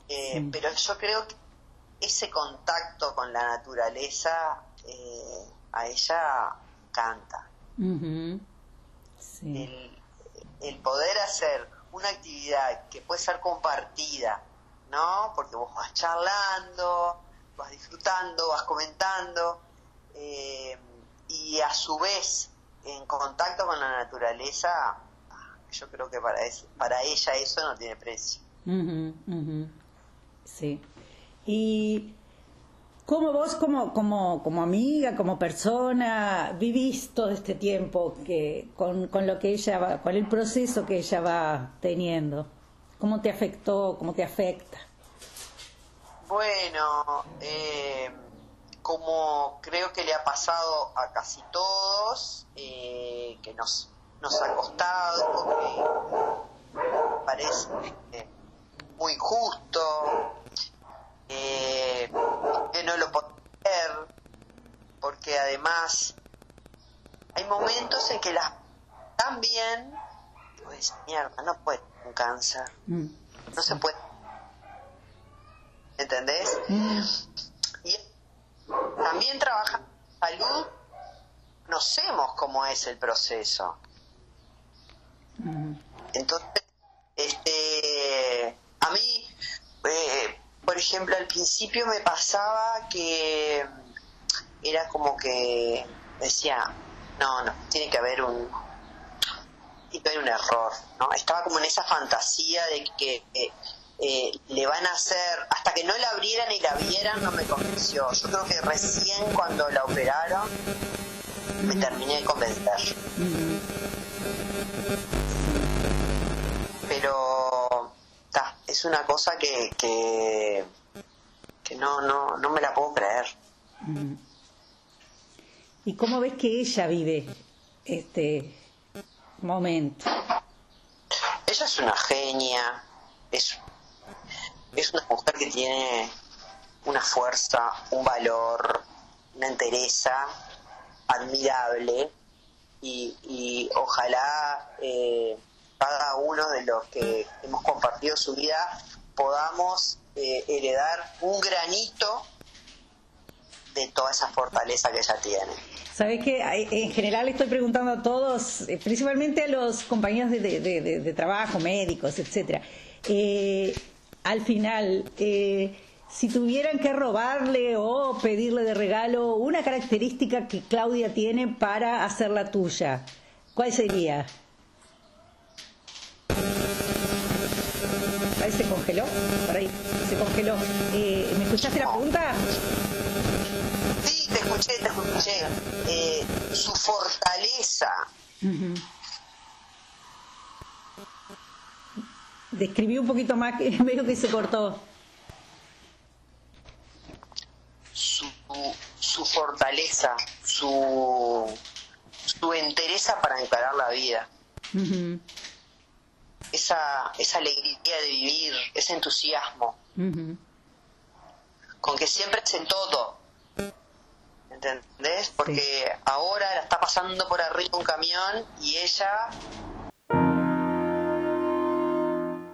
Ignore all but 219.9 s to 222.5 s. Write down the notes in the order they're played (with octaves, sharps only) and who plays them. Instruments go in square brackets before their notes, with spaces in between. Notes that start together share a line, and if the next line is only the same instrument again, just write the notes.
[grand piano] F2 A#4 [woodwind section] D#4 F4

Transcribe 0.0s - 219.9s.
Pero yo creo que ese contacto con la naturaleza eh, a ella canta. el, poder hacer una actividad que puede ser compartida, ¿no? Porque vos vas charlando, vas disfrutando, vas comentando, eh, y a su vez en contacto con la naturaleza, yo creo que para, eso, para ella eso no tiene precio. Sí. Y cómo vos como, como, como amiga, como persona, vivís todo este tiempo que, con, con lo que ella va, con el proceso que ella va teniendo. ¿Cómo te afectó? ¿Cómo te afecta? Bueno, eh, como creo que le ha pasado a casi todos, eh, que nos, nos ha costado, porque parece muy injusto, eh, que no lo puedo ver, porque además hay momentos en que las también pues mierda, no puede un cáncer, mm. no se puede, ¿entendés? Mm. Y también trabaja salud, conocemos cómo es el proceso. Mm. Entonces, este, a mí eh, por ejemplo, al principio me pasaba que era como que decía, no, no, tiene que haber un, tiene un error, ¿no? Estaba como en esa fantasía de que eh, le van a hacer, hasta que no la abrieran y la vieran, no me convenció. Yo creo que recién cuando la operaron, me terminé de convencer. Pero es una cosa que, que, no, no, no me la puedo creer. Mm. ¿Y cómo ves que ella vive este momento? Ella es una genia, es, es una mujer que tiene una fuerza, un valor, una entereza admirable y, y ojalá eh, cada uno de los que hemos compartido su vida podamos eh, heredar un granito de toda esa fortaleza que ella tiene. Sabes que en general estoy preguntando a todos, eh, principalmente a los compañeros de, trabajo, médicos, etcétera. Eh, al final, si tuvieran que robarle o pedirle de regalo una característica que Claudia tiene para hacerla tuya, ¿cuál sería? Ahí se congeló, por ahí, se congeló. Eh, ¿Me escuchaste la pregunta? Sí, te escuché, te escuché. Eh, su fortaleza. Describí un poquito más, que veo que se cortó. Su, su fortaleza, su, su entereza para encarar la vida esa, esa alegría de vivir, ese entusiasmo, con que siempre es en todo, ¿entendés? Porque ahora la está pasando por arriba un camión y ella,